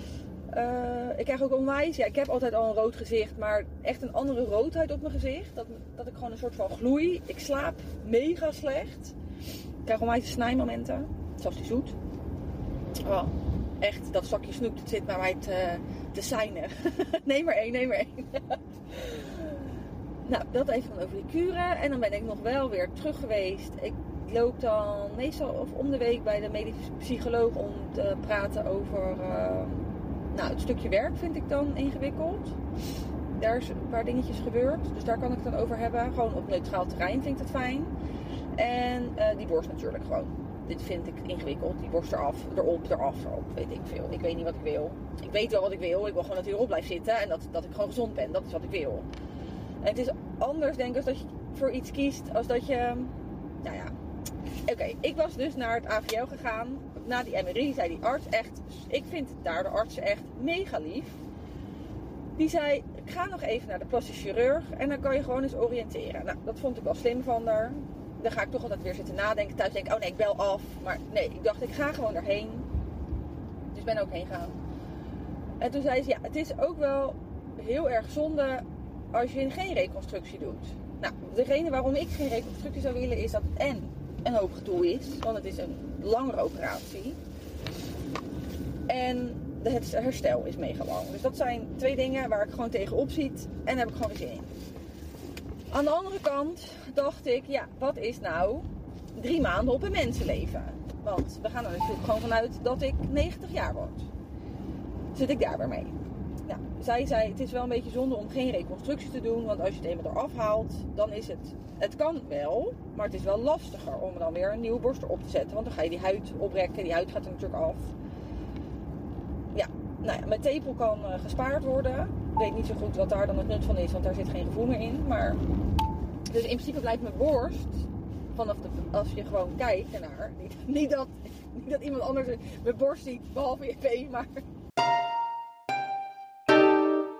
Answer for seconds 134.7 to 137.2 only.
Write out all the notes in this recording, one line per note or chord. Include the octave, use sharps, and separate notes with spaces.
F5 A#5
G5
D#4 G4 A4 D5